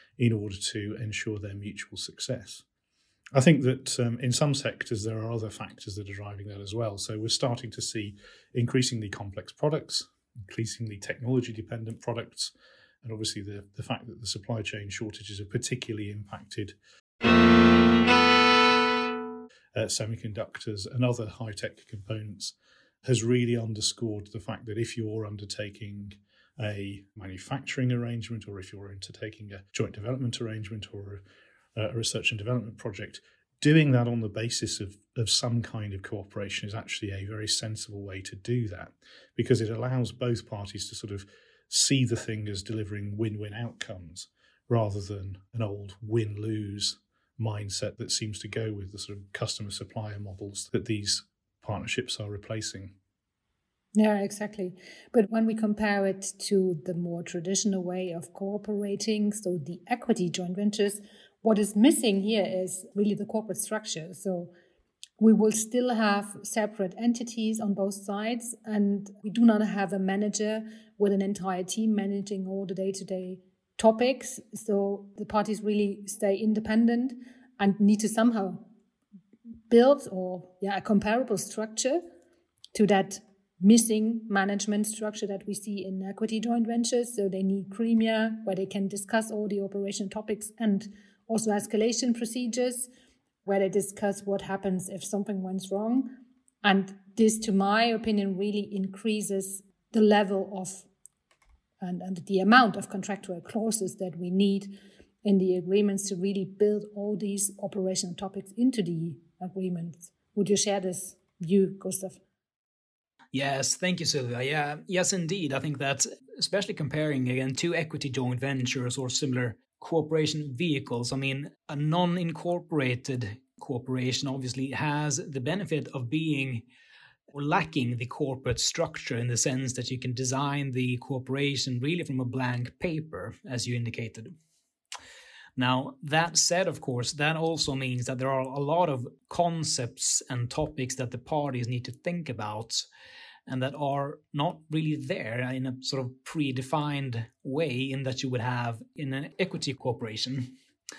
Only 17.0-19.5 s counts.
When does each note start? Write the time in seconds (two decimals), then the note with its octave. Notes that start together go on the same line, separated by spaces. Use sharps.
17.21 F2 A3 A#3
18.05 B3 A4 B4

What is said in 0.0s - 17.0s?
in order to ensure their mutual success. I think that um, in some sectors there are other factors that are driving that as well. So we're starting to see increasingly complex products, increasingly technology dependent products, and obviously the, the fact that the supply chain shortages have particularly impacted